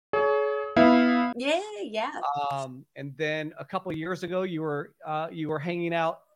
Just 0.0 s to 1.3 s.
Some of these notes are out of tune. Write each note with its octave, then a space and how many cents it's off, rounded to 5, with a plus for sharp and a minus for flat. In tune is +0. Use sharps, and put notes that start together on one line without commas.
G#4 +40 C#5 +20
B3 +0 E4 -10 F5 +0